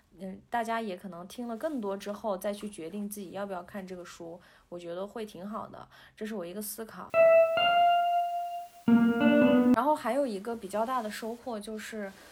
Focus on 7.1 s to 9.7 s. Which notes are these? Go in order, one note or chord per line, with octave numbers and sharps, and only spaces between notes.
E5
F5
A#3
D4
B3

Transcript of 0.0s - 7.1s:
嗯，大家也可能听了更多之后，再去决定自己要不要看这个书，我觉得会挺好的。这是我一个思考。